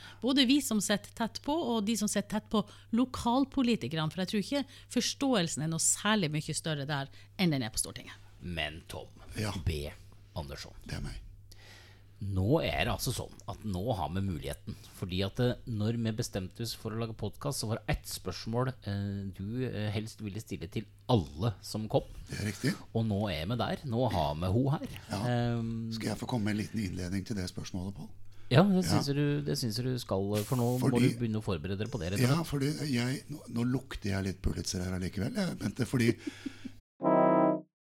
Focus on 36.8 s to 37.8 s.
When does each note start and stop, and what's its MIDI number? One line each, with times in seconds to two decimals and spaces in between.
37.02 37.55 51
37.02 37.55 54
37.02 37.55 60
37.02 37.55 63
37.02 37.55 64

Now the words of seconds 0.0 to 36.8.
Både vi som sitter tett på, og de som sitter tett på lokalpolitikerne. For jeg tror ikke forståelsen er noe særlig mye større der enn den er på Stortinget. Men Tom Ja. B. Andersson. Det er meg. Nå er det altså sånn at nå har vi muligheten. Fordi at eh, når vi bestemte oss for å lage podkast, så var det ett spørsmål eh, du eh, helst ville stille til alle som kom. Det er riktig. Og nå er vi der. Nå har vi ho her. Ja. Ehm, Skal jeg få komme med en liten innledning til det spørsmålet, Pål? ja det syns jeg du, det syns du skal, for nå må du begynne å forberede deg på det. Ja, fordi jeg, nå, nå lukter jeg litt Pulitzer her allikevel. Jeg, mente, fordi